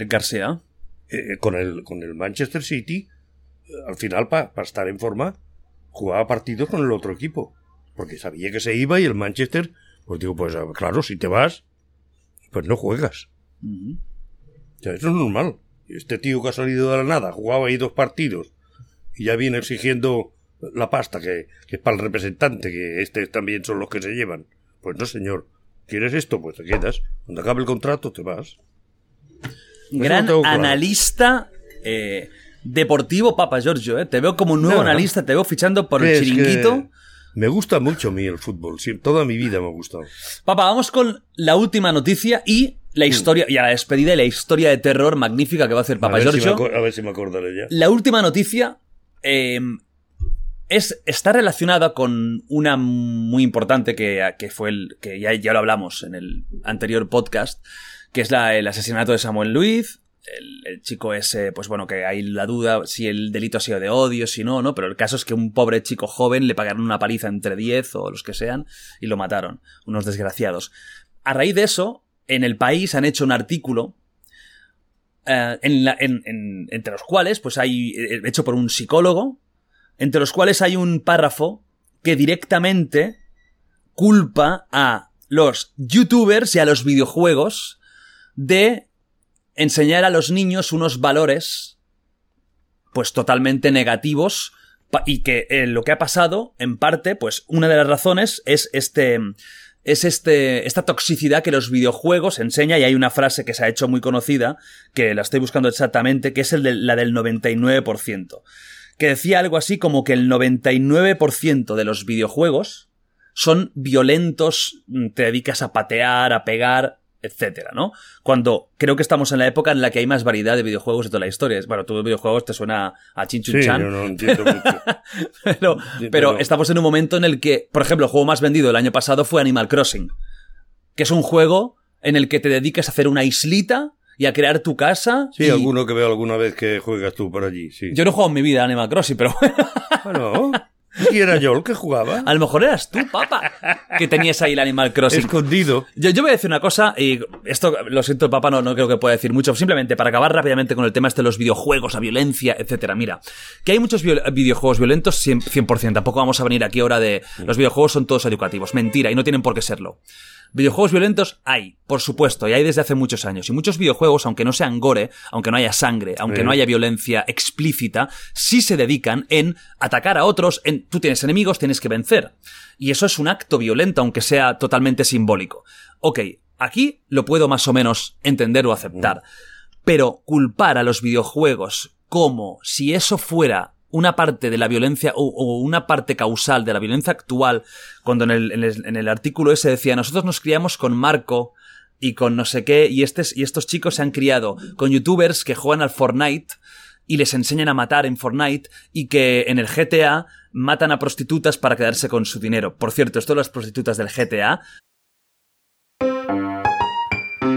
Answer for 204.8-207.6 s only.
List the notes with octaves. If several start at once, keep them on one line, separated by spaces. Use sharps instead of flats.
C4
G2
G#5
A#5
D7
C3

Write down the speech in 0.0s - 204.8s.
Eric García. Eh, con, el, con el Manchester City, eh, al final, para estar en forma, jugaba partidos con el otro equipo. Porque sabía que se iba y el Manchester, pues digo, pues claro, si te vas, pues no juegas. O sea, eso es normal. Este tío que ha salido de la nada, jugaba ahí dos partidos y ya viene exigiendo la pasta que, que es para el representante, que este también son los que se llevan. Pues no, señor. ¿Quieres esto? Pues te quedas. Cuando acabe el contrato, te vas. Gran analista eh, deportivo, Papa Giorgio. ¿eh? Te veo como un nuevo analista, te veo fichando por el chiringuito. Me gusta mucho a mí el fútbol. Sí, toda mi vida me ha gustado. Papá, vamos con la última noticia y la Mm. historia, y a la despedida y la historia de terror magnífica que va a hacer Papa Giorgio. a ver si me acordaré ya. La última noticia eh, es, está relacionada con una muy importante que, que fue el. que ya, ya lo hablamos en el anterior podcast, que es el asesinato de Samuel Luiz. El, chico ese, pues bueno, que hay la duda si el delito ha sido de odio, si no, ¿no? Pero el caso es que un pobre chico joven le pagaron una paliza entre 10 o los que sean y lo mataron. Unos desgraciados. A raíz de eso, en el país han hecho un artículo eh, entre los cuales, pues hay, eh, hecho por un psicólogo, entre los cuales hay un párrafo que directamente culpa a los youtubers y a los videojuegos de enseñar a los niños unos valores pues totalmente negativos y que eh, lo que ha pasado en parte pues una de las razones es este es este esta toxicidad que los videojuegos enseña y hay una frase que se ha hecho muy conocida que la estoy buscando exactamente que es el de- la del 99% que decía algo así como que el 99% de los videojuegos son violentos, mm, te dedicas a patear, a pegar, etcétera, ¿no? Cuando creo que estamos en la época en la que hay más variedad de videojuegos de toda la historia. Bueno, tú de videojuegos te suena a Chin Chun Sí, Chan, yo no entiendo mucho. pero, pero estamos en un momento en el que, por ejemplo, el juego más vendido el año pasado fue Animal Crossing, que es un juego en el que te dedicas a hacer una islita y a crear tu casa. Sí, y- alguno que veo alguna vez que juegas tú por allí, sí. Yo no he jugado en mi vida Animal Crossing, pero Bueno, y era yo el que jugaba. a lo mejor eras tú, papá, que tenías ahí el Animal Crossing. Escondido. Yo, yo voy a decir una cosa, y esto lo siento, papá, no, no creo que pueda decir mucho. Simplemente para acabar rápidamente con el tema este de los videojuegos, la violencia, etcétera. Mira, que hay muchos viol- videojuegos violentos, 100%, 100%. Tampoco vamos a venir aquí ahora de los videojuegos son todos educativos. Mentira, y no tienen por qué serlo. Videojuegos violentos hay, por supuesto, y hay desde hace muchos años. Y muchos videojuegos, aunque no sean gore, aunque no haya sangre, aunque Sí. no haya violencia explícita, sí se dedican en atacar a otros, en tú tienes enemigos, tienes que vencer. Y eso es un acto violento, aunque sea totalmente simbólico. Ok, aquí lo puedo más o menos entender o aceptar. Pero culpar a los videojuegos como si eso fuera una parte de la violencia o, o una parte causal de la violencia actual, cuando en el, en el- en el artículo ese decía, nosotros nos criamos con Marco y con no sé qué, y, estes- y estos chicos se han criado con youtubers que juegan al Fortnite y les enseñan a matar en Fortnite y que en el GTA matan a prostitutas para quedarse con su dinero. Por cierto, esto de las prostitutas del GTA